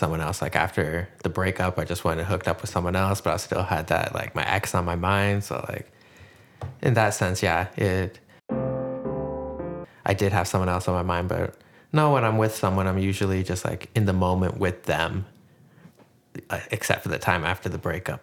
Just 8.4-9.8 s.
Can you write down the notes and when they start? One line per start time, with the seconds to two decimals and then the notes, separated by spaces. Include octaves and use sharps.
8.49 C2 C3 F3 A3 C4
9.04 D2 D3 G3 C4
9.59 D3 F3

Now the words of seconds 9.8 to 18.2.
I did have someone else on my mind, but no, when I'm with someone, I'm usually just like in the moment with them, uh, except for the time after the breakup.